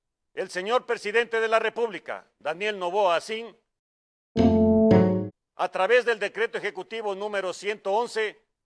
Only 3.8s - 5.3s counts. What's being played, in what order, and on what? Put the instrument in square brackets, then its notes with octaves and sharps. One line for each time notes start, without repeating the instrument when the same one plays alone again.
[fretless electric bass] D#1 F2 A#3 [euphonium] A3
[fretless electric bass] G#2 F#3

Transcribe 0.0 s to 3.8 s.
El señor presidente de la República, Daniel Novoa Asín,